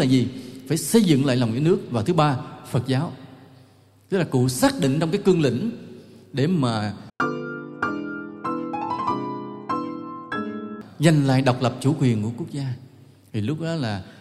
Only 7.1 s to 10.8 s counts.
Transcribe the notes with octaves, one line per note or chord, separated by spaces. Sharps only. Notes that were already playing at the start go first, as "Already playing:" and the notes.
D3 F3 B3 D4 D6 F6
E3 G#3 D4 D6 F6
E3 B3 D4 C6 E6
G#5
A5
B5
C6
C3 F3 G#3 D4 B5 D6
E3 B3 D4 C6 E6
A2 G#3 D4 E6 G#6